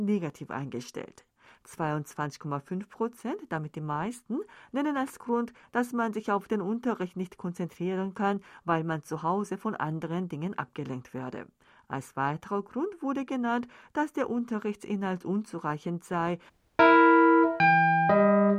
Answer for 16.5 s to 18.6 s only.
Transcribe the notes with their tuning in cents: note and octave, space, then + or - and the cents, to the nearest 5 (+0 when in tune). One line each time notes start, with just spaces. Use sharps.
E4 +0 A#4 +0
E3 +0 G5 +30
G3 +30 D#5 +0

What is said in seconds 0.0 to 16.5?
negativ eingestellt? 22,5 Prozent, damit die meisten, nennen als Grund, dass man sich auf den Unterricht nicht konzentrieren kann, weil man zu Hause von anderen Dingen abgelenkt werde. Als weiterer Grund wurde genannt, dass der Unterrichtsinhalt unzureichend sei,